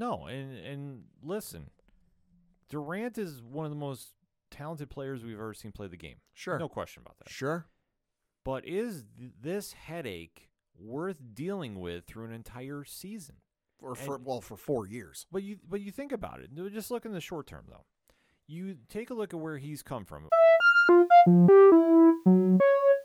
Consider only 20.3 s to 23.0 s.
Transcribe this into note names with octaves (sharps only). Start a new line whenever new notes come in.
E5
F6
F4
F5
F3
G4
E4
F#3
C#5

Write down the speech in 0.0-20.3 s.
No, and and listen, Durant is one of the most talented players we've ever seen play the game. Sure, No question about that. sure. But is th- this headache worth dealing with through an entire season? Or for And- well for four years. But you but you think about it. Just look in the short term though. You take a look at where he's come from.